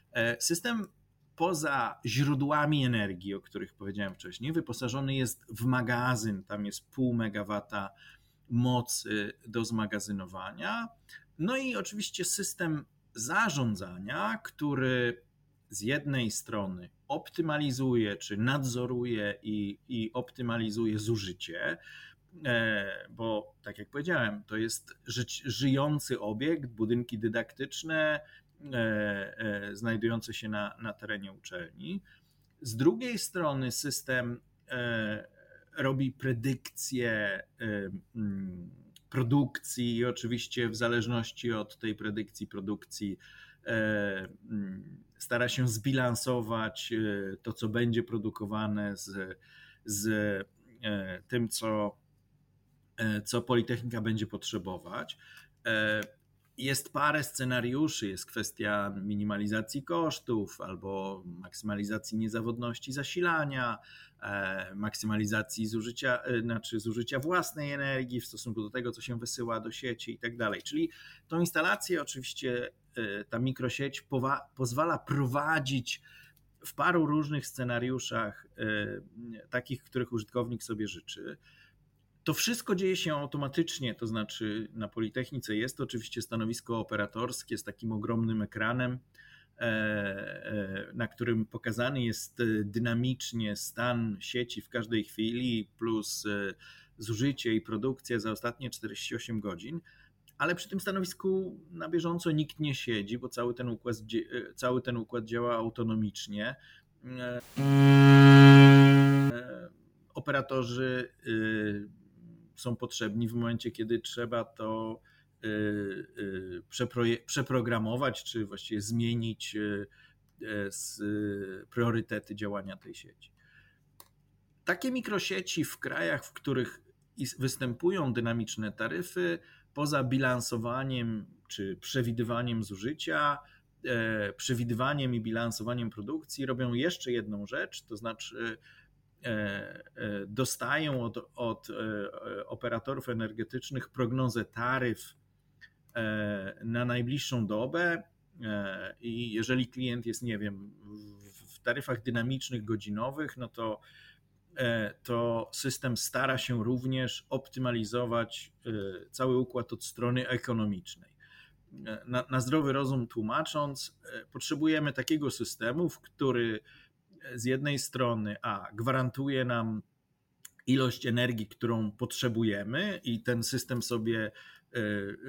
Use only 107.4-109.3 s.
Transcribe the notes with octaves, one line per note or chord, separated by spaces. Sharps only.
C#3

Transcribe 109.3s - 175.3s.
Operatorzy są potrzebni w momencie, kiedy trzeba to y, y, przeprogramować, czy właściwie zmienić y, priorytety działania tej sieci. Takie mikrosieci w krajach, w których występują dynamiczne taryfy, poza bilansowaniem czy przewidywaniem zużycia, e, przewidywaniem i bilansowaniem produkcji, robią jeszcze jedną rzecz, to znaczy dostają od, od e, operatorów energetycznych prognozę taryf na najbliższą dobę. I jeżeli klient jest, nie wiem, w taryfach dynamicznych, godzinowych, no to, to system stara się również optymalizować cały układ od strony ekonomicznej. Na, na zdrowy rozum tłumacząc, potrzebujemy takiego systemu, w który z jednej strony, a gwarantuje nam ilość energii, którą potrzebujemy, i ten system sobie e, e,